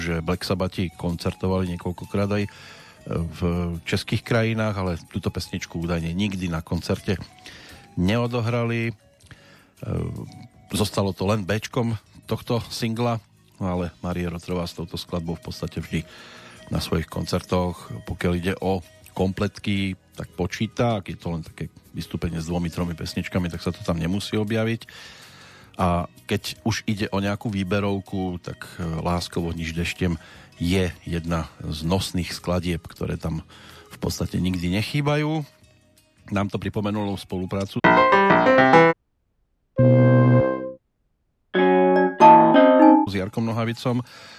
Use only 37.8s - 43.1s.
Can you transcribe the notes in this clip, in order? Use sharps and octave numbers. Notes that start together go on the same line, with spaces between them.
A#1
C5
G3
A#1
C4
C3
E3
C2 B2 C5
F#3 C#4
D5
A#2 E3 F#4 D#5 F5 A5
C4 C#4 D#5
D#4 G#5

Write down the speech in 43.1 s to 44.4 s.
s Jarkom Nohavicom,